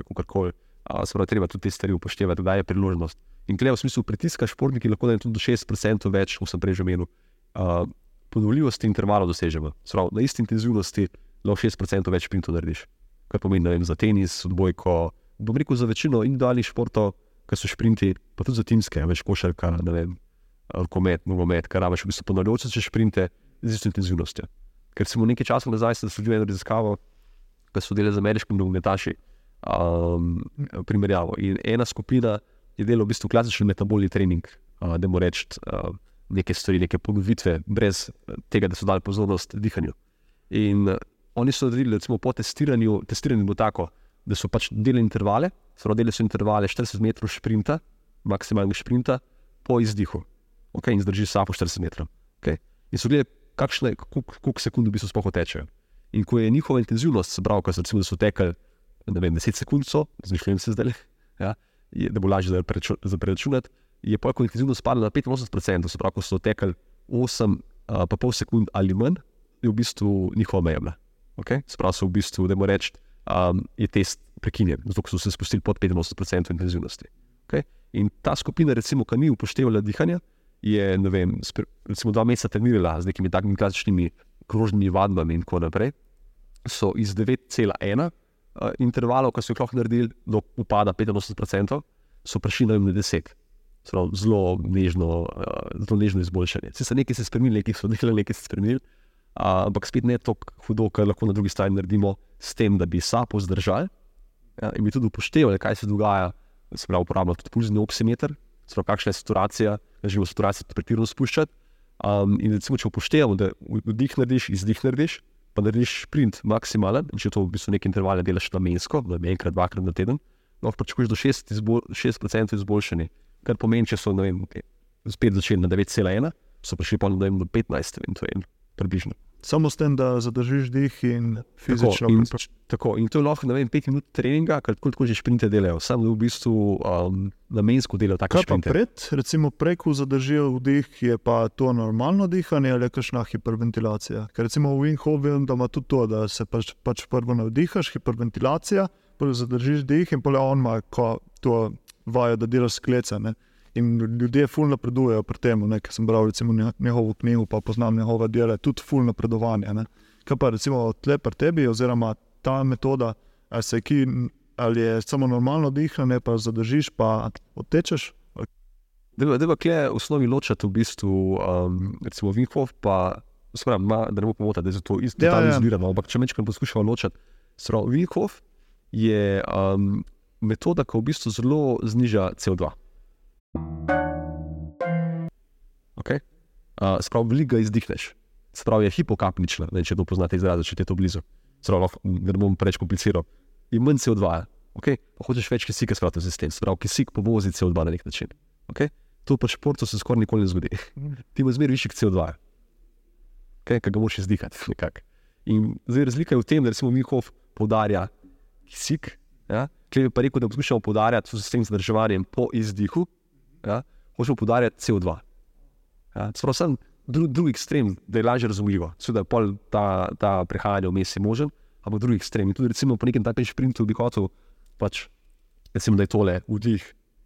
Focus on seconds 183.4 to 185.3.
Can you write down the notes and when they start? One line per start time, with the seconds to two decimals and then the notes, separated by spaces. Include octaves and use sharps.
183.55 D#2 E3
183.88 D4 C#5 F#5
184.81 E3 C5 F5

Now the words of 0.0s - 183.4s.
kakorkoli. Uh, se pravi, treba tudi te stvari upoštevati, da je priložnost. In glede v smislu pritiska, športniki lahko dajo tudi do 6% več, kot sem prej že omenil. Uh, ponovljivosti intervalov dosežemo. Se Pravi, na isti intenzivnosti lahko 6% več sprintov narediš. Kar pomeni, ne vem, za tenis, odbojko, bom rekel za večino individualnih športov, ki so šprinti, pa tudi za timske, več košarka, ne vem, rokomet, nogomet, kar rabiš v bistvu ponavljajoče se šprinte z isto intenzivnostjo. Ker smo nekaj časa nazaj sledili eno raziskavo, ki so delali z ameriškimi nogometaši, um, primerjavo. In ena skupina je delala v bistvu klasičen metabolni trening, uh, da moramo reči uh, neke stvari, neke ponovitve, brez eh, tega, da so dali pozornost dihanju. In uh, oni so naredili, recimo po testiranju, testiranje bo tako, da so pač delali intervale, zelo delali so intervale 40 metrov šprinta, maksimalnega šprinta, po izdihu. Okay, in zdrži sapo 40 metrov. Okay. In so gledali, kakšne, koliko sekund v bistvu sploh tečejo. In ko je njihova intenzivnost, se pravi, recimo, da so tekli vem, 10 sekund, so, zmišljujem se zdaj, ja, je, da bo lažje za preraču- za preračunati, je pa ko intenzivnost spadla na 85%, se pravi, ko so tekli 8, uh, sekund ali manj, je v bistvu njihova meja. bila, Okay? Se pravi, so v bistvu, da moramo reči, um, je test prekinjen, zato so se spustili pod 85% intenzivnosti. Okay? In ta skupina, recimo, ki ni upoštevala dihanja, je vem, recimo dva meseca trenirala z nekimi takimi klasičnimi krožnimi vadbami in tako naprej, so iz 9,1 uh, intervalov, ki so jih lahko naredili, do upada 85%, so prišli na, vem, na 10. Se pravi, Zelo nežno, uh, zelo nežno izboljšanje. Sicer nekaj se je spremenilo, nekaj so delali, nekaj se je spremenilo, uh, ampak spet ne tako hudo, kar lahko na drugi strani naredimo s tem, da bi sapo zdržali ja, in bi tudi upoštevali, kaj se dogaja. Se pravi, uporabljamo tudi pulzni oksimeter, se pravi, kakšna je saturacija, da želimo saturacijo pretirano spuščati. Um, in recimo, če upoštevamo, da vdih narediš, izdih narediš, pa narediš sprint maksimalen, in če to v bistvu neke intervale delaš namensko, da bi enkrat, dvakrat na teden, lahko pričakuješ do 6%, izbol, 6 izboljšanje. Kar pomeni, če so ne vem, spet začeli na 9,1, so prišli pa na ne vem, do 15, eventualno, približno. Samo s tem, da zadržiš dih in fizično. Tako, in, tako, in to je lahko ne vem, 5 minut treninga, kar tako, tako že šprinte delajo, samo v bistvu um, namensko delajo Kaj pa šprinte. pred, recimo preko zadržijo vdih, je pa to normalno dihanje ali kakšna hiperventilacija? Ker recimo v Winhofu vem, da ima tudi to, da se pač, pač prvo navdihaš, hiperventilacija, prvo zadržiš dih in pole on ima to vajo, da delaš sklece. Ne? In ljudje ful napredujejo pri tem, ker sem bral recimo nje- njegovo knjigo, pa poznam njegove dele, tudi ful napredovanje. Ne? Kaj pa recimo tle pri tebi, oziroma ta metoda, ali, se ki, ali je samo normalno dihanje, pa zadržiš, pa odtečeš? Da pa kje v osnovi ločati v bistvu, um, recimo Vinhof, pa skoraj, ma, da ne bo pomota, da je zato isto Ja, ja, ja. ja. izbirano, ampak če mečkam poskušamo ločati. Skratka, Vinhof je um, metoda, ki v bistvu zelo zniža CO2.